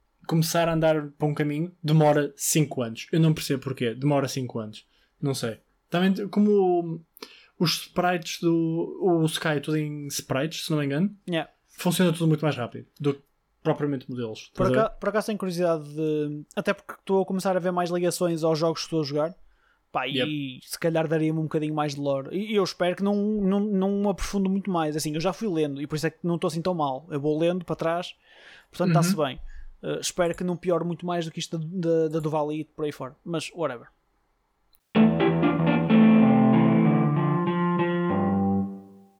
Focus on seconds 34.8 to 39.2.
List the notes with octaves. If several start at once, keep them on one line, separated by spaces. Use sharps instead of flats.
E2 A3
E4 G4
E2
D4 F4
E2
A#3 D4
E2 A3 C4
C3
E3
D3
F3
F3
F3
G2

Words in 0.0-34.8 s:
começar a andar para um caminho demora 5 anos. Eu não percebo porquê. Demora 5 anos. Não sei. Também como os sprites do. o Sky tudo em sprites, se não me engano, Yeah. funciona tudo muito mais rápido do que propriamente modelos. Por, acaso, por acaso tenho curiosidade de. Até porque estou a começar a ver mais ligações aos jogos que estou a jogar. Pá, e se calhar daria-me um bocadinho mais de lore. E eu espero que não, não, não aprofundo muito mais. Assim, eu já fui lendo e por isso é que não estou assim tão mal. Eu vou lendo para trás, portanto Uhum. está-se bem. Uh, espero que não piore muito mais do que isto da, da, da Duval e por aí fora. Mas, whatever.